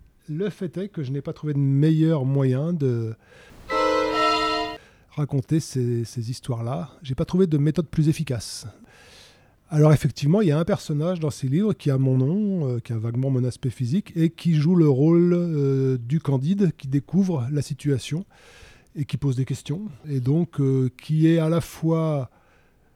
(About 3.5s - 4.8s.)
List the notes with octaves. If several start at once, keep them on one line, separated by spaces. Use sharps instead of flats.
D#4 A4 B4 C5 E6 B6
D#5 F5 B5 E6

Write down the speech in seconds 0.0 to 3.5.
le fait est que je n'ai pas trouvé de meilleur moyen de